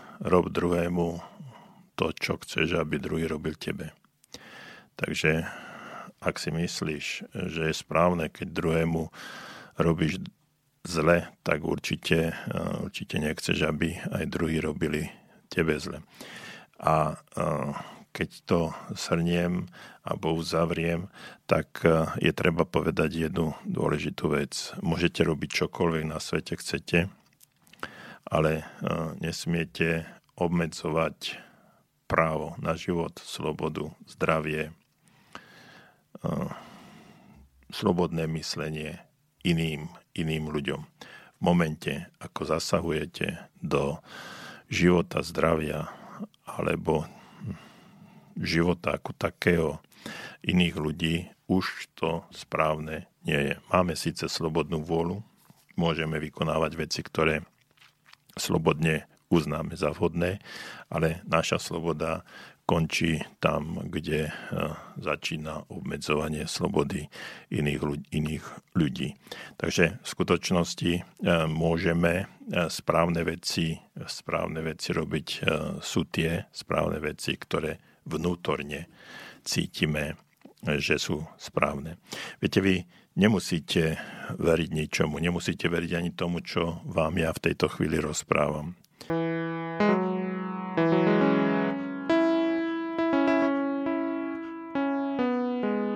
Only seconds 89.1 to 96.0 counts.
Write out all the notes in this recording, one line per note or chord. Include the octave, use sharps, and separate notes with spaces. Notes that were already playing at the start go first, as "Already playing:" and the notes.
Already playing: E3
G#3
F#3
E3
F#3
G#3
C#4
E4
E4
C#4
E4
C#4
E4
C#4
B3
G#3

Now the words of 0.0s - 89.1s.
rob druhému to, čo chceš, aby druhý robil tebe. Takže ak si myslíš, že je správne, keď druhému robíš zle, tak určite, určite nechceš, aby aj druhý robili tebe zle. A keď to srniem alebo uzavriem, tak je treba povedať jednu dôležitú vec. Môžete robiť čokoľvek na svete chcete, ale e, nesmiete obmedzovať právo na život, slobodu, zdravie, e, slobodné myslenie iným, iným ľuďom. V momente, ako zasahujete do života, zdravia alebo života ako takého iných ľudí, už to správne nie je. Máme síce slobodnú vôľu, môžeme vykonávať veci, ktoré slobodne uznáme za vhodné, ale naša sloboda končí tam, kde e, začína obmedzovanie slobody iných ľudí. Takže v skutočnosti e, môžeme e, správne veci, správne veci robiť, sú tie správne veci, ktoré vnútorne cítime, že sú správne. Viete, vy nemusíte veriť ničomu, nemusíte veriť ani tomu, čo vám ja v tejto chvíli rozprávam,